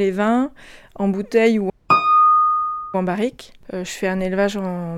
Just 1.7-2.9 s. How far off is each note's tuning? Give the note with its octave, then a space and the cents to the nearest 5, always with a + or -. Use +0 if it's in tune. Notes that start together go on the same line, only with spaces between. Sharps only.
D#6 -15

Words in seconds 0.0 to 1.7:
les vins en bouteille ou